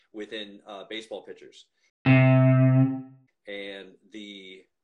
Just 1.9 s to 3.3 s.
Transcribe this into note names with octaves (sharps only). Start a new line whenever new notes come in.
C3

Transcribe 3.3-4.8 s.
and the